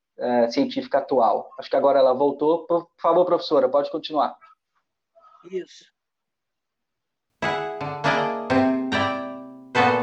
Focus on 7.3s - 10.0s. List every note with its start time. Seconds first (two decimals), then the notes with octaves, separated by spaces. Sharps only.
7.42 E4 G#4 F#5
7.81 D3
8.04 A#3 D4 E4 G#4 D5 D#5
8.50 C3 C4
8.92 E4 D5 G5 A#5
9.75 A#2 B3 F#4 A4 B4 C5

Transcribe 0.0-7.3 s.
é, científica atual. Acho que agora ela voltou. Por favor, professora, pode continuar. Isso.